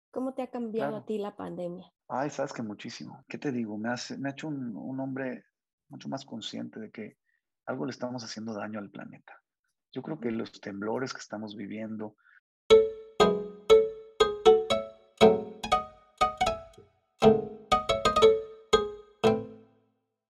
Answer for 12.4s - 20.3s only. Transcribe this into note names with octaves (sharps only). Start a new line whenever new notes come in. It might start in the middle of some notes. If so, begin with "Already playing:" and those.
A4 C#5
F#2 E3 G#3 G#4 C5
A4 C#5
G#4 C5
F#4 A4
C#5 E5
G#2 F#3 A3 C4 C#5 E5
G#5
D#5 F#5
D#5 F#5
F#5
E5 G#5
G#2 D#3 A3 C4
D#5 F#5
C#5 E5
C5 D#5
D#5
A4 C#5
G#4 C5
A2 E3 C4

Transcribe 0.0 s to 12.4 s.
¿Cómo te ha cambiado a ti la pandemia? Ay, sabes que muchísimo. ¿Qué te digo? Me, hace, me ha hecho un, un hombre mucho más consciente de que algo le estamos haciendo daño al planeta. Yo creo que los temblores que estamos viviendo,